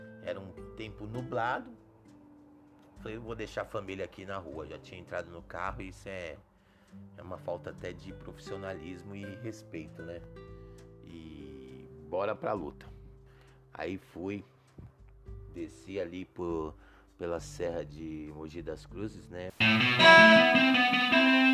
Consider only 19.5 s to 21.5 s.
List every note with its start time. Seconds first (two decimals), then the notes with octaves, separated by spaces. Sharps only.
19.61 A2
19.80 B2
20.00 F#3 E4
20.18 A3
20.37 B3
20.55 C4
20.75 B3
20.94 B3
21.12 C4 E4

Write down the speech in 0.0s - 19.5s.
Era um tempo nublado. Falei, vou deixar a família aqui na rua. Já tinha entrado no carro e isso é, é uma falta até de profissionalismo e respeito, né? E bora pra luta. Aí fui, desci ali por pela serra de Mogi das Cruzes, né?